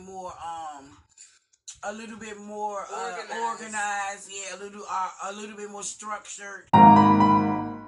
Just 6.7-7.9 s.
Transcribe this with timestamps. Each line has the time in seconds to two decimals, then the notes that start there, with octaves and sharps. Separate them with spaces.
6.73 G#1 G#2 D#3 A#3 A#5
6.96 B5
7.20 B5